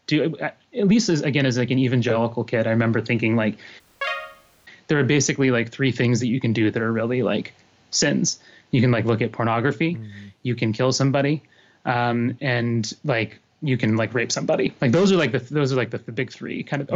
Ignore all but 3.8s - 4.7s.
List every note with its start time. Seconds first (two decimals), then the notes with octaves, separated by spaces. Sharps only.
4.01 C#5
4.04 F5
4.07 D#5